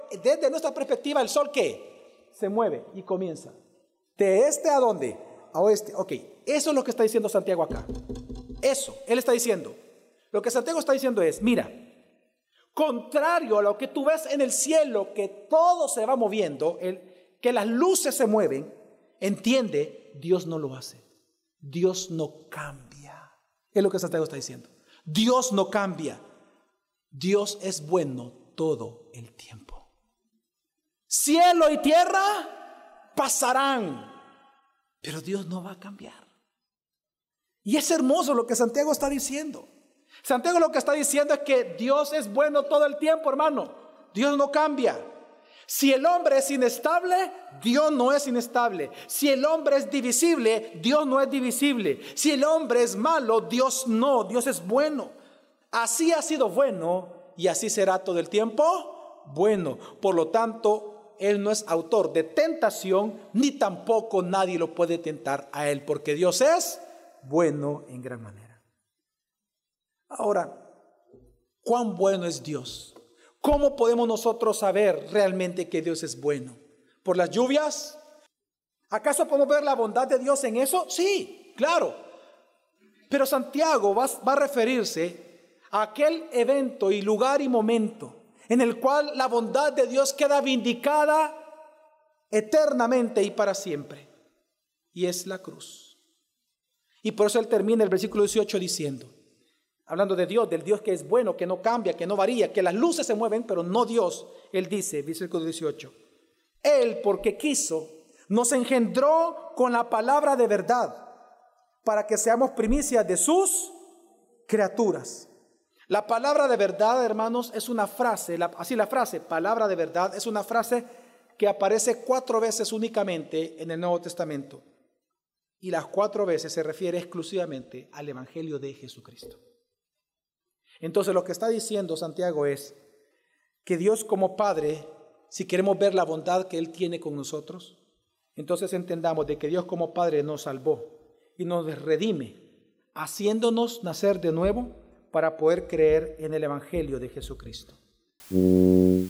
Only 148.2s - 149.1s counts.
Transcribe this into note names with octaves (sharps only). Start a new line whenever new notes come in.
F#2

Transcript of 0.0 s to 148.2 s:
desde nuestra perspectiva el sol qué? Se mueve y comienza. ¿De este a dónde? A oeste. Ok, eso es lo que está diciendo Santiago acá. Eso, él está diciendo. Lo que Santiago está diciendo es, mira, contrario a lo que tú ves en el cielo, que todo se va moviendo, el, que las luces se mueven, entiende, Dios no lo hace. Dios no cambia. Es lo que Santiago está diciendo. Dios no cambia. Dios es bueno todo el tiempo. Cielo y tierra pasarán, pero Dios no va a cambiar. Y es hermoso lo que Santiago está diciendo. Santiago lo que está diciendo es que Dios es bueno todo el tiempo, hermano. Dios no cambia. Si el hombre es inestable, Dios no es inestable. Si el hombre es divisible, Dios no es divisible. Si el hombre es malo, Dios no, Dios es bueno. Así ha sido bueno y así será todo el tiempo bueno. Por lo tanto, Él no es autor de tentación, ni tampoco nadie lo puede tentar a Él, porque Dios es bueno en gran manera. Ahora, ¿cuán bueno es Dios? ¿Cómo podemos nosotros saber realmente que Dios es bueno? ¿Por las lluvias? ¿Acaso podemos ver la bondad de Dios en eso? Sí, claro. Pero Santiago va, a referirse a aquel evento y lugar y momento en el cual la bondad de Dios queda vindicada eternamente y para siempre. Y es la cruz. Y por eso él termina el versículo 18 diciendo, Hablando de Dios, del Dios que es bueno, que no cambia, que no varía, que las luces se mueven, pero no Dios. Él dice, versículo 18, Él porque quiso, nos engendró con la palabra de verdad, para que seamos primicias de sus criaturas. La palabra de verdad, hermanos, es una frase, así la frase, palabra de verdad, es una frase que aparece cuatro veces únicamente en el Nuevo Testamento. Y las cuatro veces se refiere exclusivamente al Evangelio de Jesucristo. Entonces lo que está diciendo Santiago es que Dios como Padre, si queremos ver la bondad que Él tiene con nosotros, entonces entendamos de que Dios como Padre nos salvó y nos redime, haciéndonos nacer de nuevo para poder creer en el Evangelio de Jesucristo.